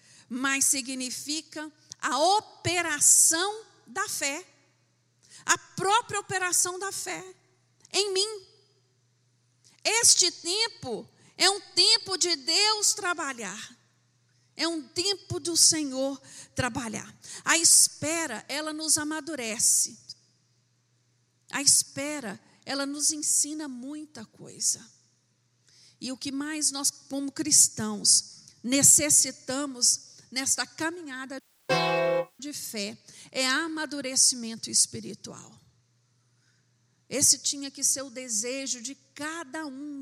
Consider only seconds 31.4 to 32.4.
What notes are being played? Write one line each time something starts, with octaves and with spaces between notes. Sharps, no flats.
E3 F#4 C5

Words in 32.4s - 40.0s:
de fé é amadurecimento espiritual. Esse tinha que ser o desejo de cada um